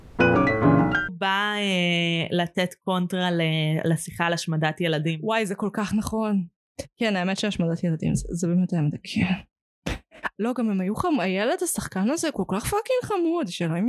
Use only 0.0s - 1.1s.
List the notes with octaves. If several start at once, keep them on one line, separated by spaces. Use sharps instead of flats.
F2 A#2 F4 B4 F#6 D#7
B1 C#3 C#5 D6
A2 B6
G2 A#2 C#3 E3
B1
F6 G6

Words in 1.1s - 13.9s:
באה אה, לתת קונטרה ל, לשיחה על השמדת ילדים. וואי זה כל כך נכון. כן האמת שהשמדת ילדים זה, זה באמת היה מדכא. לא גם הם היו חם, הילד השחקן הזה כל כך fucking חמוד, שאלוהים